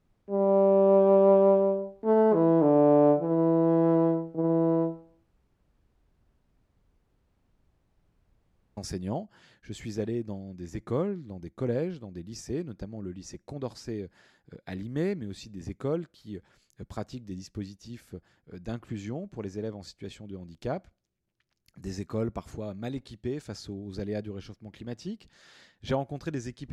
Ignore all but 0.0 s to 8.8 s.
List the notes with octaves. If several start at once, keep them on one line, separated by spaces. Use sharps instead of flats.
G3
A3
E3
D3
E3
E3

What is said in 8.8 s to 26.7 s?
enseignants. Je suis allé dans des écoles, dans des collèges, dans des lycées, notamment le lycée Condorcet euh, à Limay, mais aussi des écoles qui euh, pratiquent des dispositifs d'inclusion pour les élèves en situation de handicap des écoles parfois mal équipées face aux aléas du réchauffement climatique. J'ai rencontré des équipes